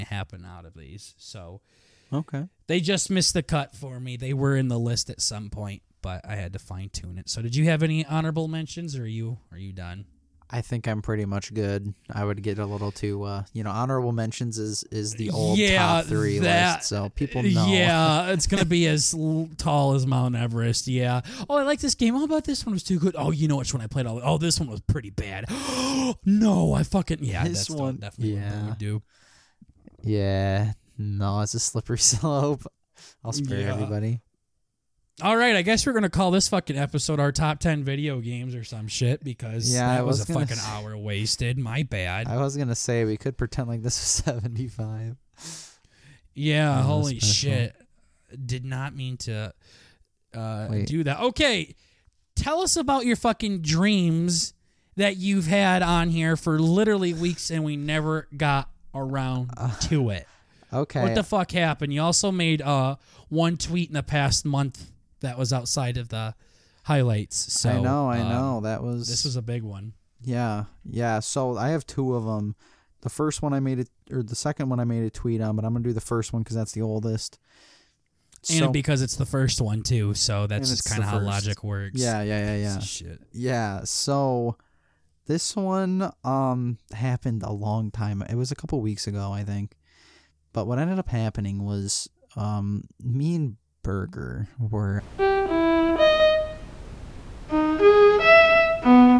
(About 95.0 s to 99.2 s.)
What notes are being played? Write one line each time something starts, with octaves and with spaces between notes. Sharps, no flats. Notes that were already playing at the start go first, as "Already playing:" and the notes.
G4
E4
D#5
D#4
G#4
E5
B3